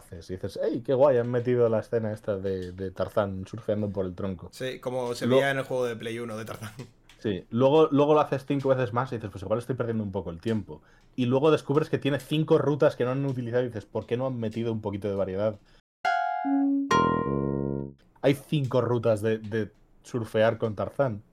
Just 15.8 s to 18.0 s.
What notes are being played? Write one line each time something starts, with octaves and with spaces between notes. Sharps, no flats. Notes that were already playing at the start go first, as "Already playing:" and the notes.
F5 F#5 G#5
C#4
E1 A#4 C6
C#2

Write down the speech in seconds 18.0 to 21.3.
Hay cinco rutas de surfear con Tarzán.